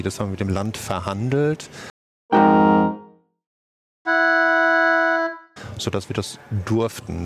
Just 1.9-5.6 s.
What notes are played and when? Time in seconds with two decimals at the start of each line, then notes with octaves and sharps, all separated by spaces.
2.32 F2 G#2 F#4 A#4 G5
4.06 E4 F#5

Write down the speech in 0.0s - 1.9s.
Das haben wir mit dem Land verhandelt,